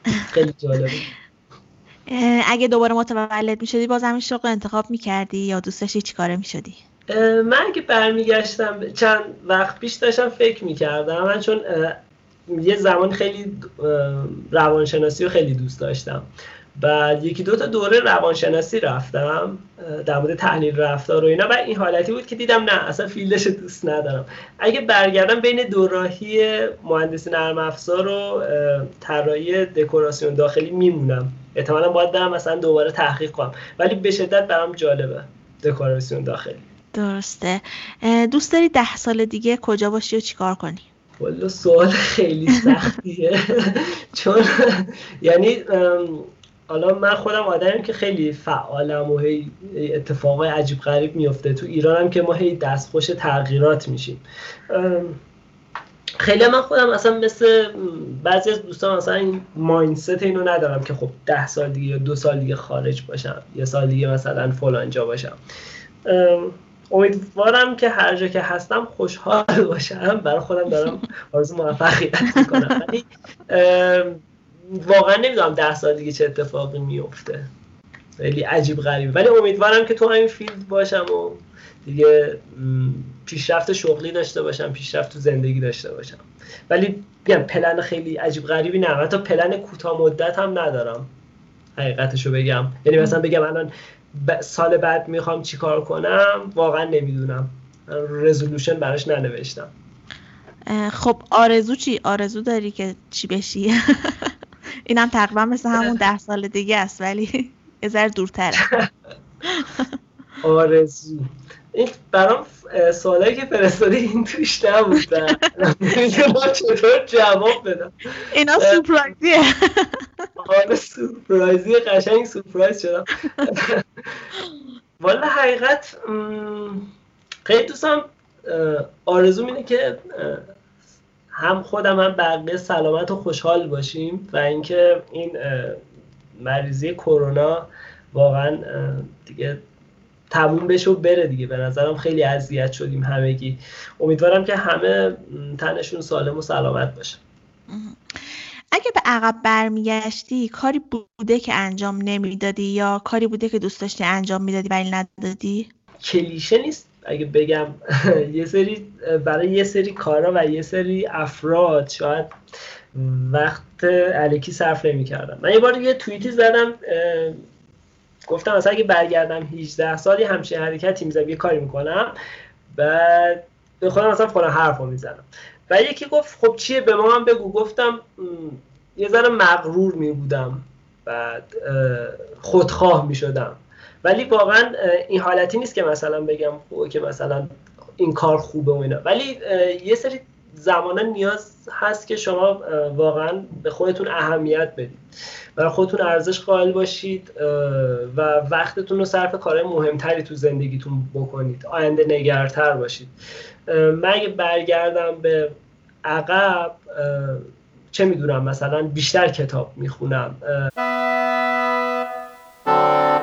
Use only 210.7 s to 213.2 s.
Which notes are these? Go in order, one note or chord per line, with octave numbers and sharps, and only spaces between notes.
B3 B4 E5
D3 F#3 C4 D4 A4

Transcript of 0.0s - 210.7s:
خیلی جالبه اگه دوباره متولد می شدی باز همین شغل انتخاب می کردی یا دوست داشتی چی کاره می شدی؟ من اگه برمیگشتم چند وقت پیش داشتم فکر می کردم من چون یه زمان خیلی روانشناسی رو خیلی دوست داشتم. بعد یکی دو تا دوره روانشناسی رفتم در مورد تحلیل رفتار و اینا. و این حالتی بود که دیدم نه اصلا فیلدش دوست ندارم. اگه برگردم بین دوراهی مهندسی نرم افزار و طراحی دکوراسیون داخلی میمونم. احتمالا باید برم مثلا دوباره تحقیق کنم. ولی به شدت برام جالبه دکوراسیون داخلی. درسته. دوست داری ده سال دیگه کجا باشی و چیکار کنی؟ والا سوال خیلی سختیه. چون یعنی حالا من خودم آدمیم که خیلی فعالم و هی اتفاقای عجیب غریب میفته. تو ایرانم که ما هی دستخوش تغییرات میشیم. خیلی من خودم اصلا مثل بعضی از دوستان مثلا این ماینست اینو ندارم که خب ده سال دیگه یا دو سال دیگه خارج باشم یه سال دیگه مثلا فلانجا باشم. امیدوارم که هر جا که هستم خوشحال باشم. برای خودم دارم آرزو موفقیت می‌کنم. ولی واقعا نمی‌دونم ده سال دیگه چه اتفاقی میفته خیلی عجیب غریبه. ولی امیدوارم که تو همین فیلد باشم و دیگه پیشرفت شغلی داشته باشم پیشرفت تو زندگی داشته باشم. ولی بیان پلن خیلی عجیب غریبی نه حتی پلن کوتاه مدت هم ندارم. حقیقتشو بگم. یعنی مثلا بگم الان سال بعد می‌خوام چیکار کنم؟ واقعا نمی‌دونم. رزولوشن براش ننوشتم. خب آرزو چی؟ آرزو داری که چی بشی؟ اینم تقریبا مثل همون ده سال دیگه است ولی یه ذره دورتره. آرزو. این برام سوالایی که فرستادی این توش نبودن چطور جواب بدم؟ اینا سورپرایزیه آره سورپرایزی قشنگ سورپرایز شدم. والا حقیقت خیلی دوستم آرزوم اینه که هم خودم هم بقیه سلامت و خوشحال باشیم و اینکه این مریضی کرونا واقعا دیگه تموم بشه و بره دیگه. به نظرم خیلی اذیت شدیم همگی. امیدوارم که همه تنشون سالم و سلامت باشه. اگه به عقب برمیگشتی کاری بوده که انجام نمی‌دادی یا کاری بوده که دوست داشتی انجام می‌دادی ولی ندادی؟ کلیشه نیست. اگه بگم یه سری برای یه سری کارا و یه سری افراد شاید وقت علیکی صرف نمی کردم من یه بار یه توییتی زدم گفتم مثلا اگه برگردم 18 سالی همچین حرکتی می‌زنم یه کاری می‌کنم. بعد به خودم مثلا فلان حرف رو می‌زنم. و یکی گفت خب چیه؟ به ما هم بگو. گفتم یه ذره مغرور می بودم بعد خودخواه می شدم ولی واقعا این حالتی نیست که مثلا بگم که مثلا این کار خوبه و اینا. ولی یه سری زمانا نیاز هست که شما واقعا به خودتون اهمیت بدید. برای خودتون ارزش قائل باشید و وقتتون رو صرف کارهای مهمتری تو زندگیتون بکنید. آینده نگرتر باشید. من اگه برگردم به عقب چه می‌دونم مثلا بیشتر کتاب می‌خونم